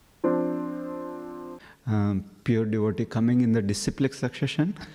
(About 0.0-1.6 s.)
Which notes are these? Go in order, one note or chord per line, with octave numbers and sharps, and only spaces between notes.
F3 C4 D4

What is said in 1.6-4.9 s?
um, pure devotee coming in the disciplic succession?